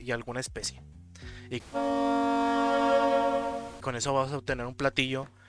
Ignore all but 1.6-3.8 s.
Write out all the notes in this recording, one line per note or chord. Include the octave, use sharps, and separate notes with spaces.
A#3 C#4